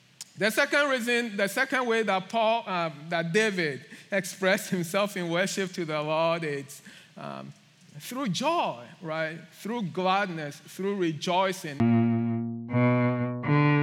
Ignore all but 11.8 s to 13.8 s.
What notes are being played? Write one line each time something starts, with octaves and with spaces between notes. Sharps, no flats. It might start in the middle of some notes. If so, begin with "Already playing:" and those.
Already playing: A#2
B2
D3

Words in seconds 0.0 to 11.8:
The second reason, the second way that Paul, um, that David expressed himself in worship to the Lord is um, through joy, right? Through gladness, through rejoicing.